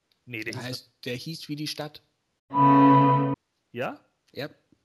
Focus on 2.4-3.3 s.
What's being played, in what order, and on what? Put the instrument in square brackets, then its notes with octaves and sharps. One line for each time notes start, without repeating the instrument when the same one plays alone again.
[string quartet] C#3 A3 B3 [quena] B5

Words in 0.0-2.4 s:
Nee, der, heißt, der hieß wie die Stadt.